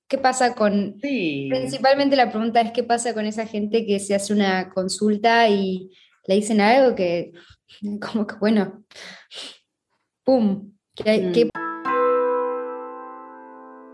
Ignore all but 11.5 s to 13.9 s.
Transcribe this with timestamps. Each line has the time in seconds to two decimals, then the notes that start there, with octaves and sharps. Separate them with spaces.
11.55 E4 A4
11.85 C4 G4 B4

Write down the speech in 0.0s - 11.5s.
¿Qué pasa con... Principalmente la pregunta es qué pasa con esa gente que se hace una consulta y, le dicen algo que, como que, bueno, ¡pum! ¿Qué, mm.